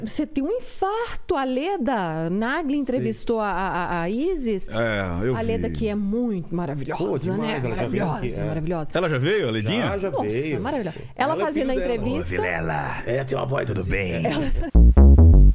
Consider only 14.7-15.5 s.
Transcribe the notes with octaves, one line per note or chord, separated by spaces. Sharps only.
A#1
C#2
E2
G1